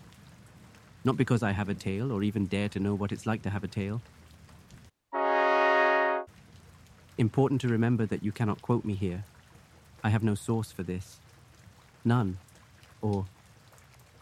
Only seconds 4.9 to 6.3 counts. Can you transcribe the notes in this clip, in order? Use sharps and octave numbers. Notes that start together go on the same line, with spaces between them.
C#4 F#4 G#4 D#5 F5 A#5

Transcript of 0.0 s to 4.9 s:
Not because I have a tail or even dare to know what it's like to have a tail.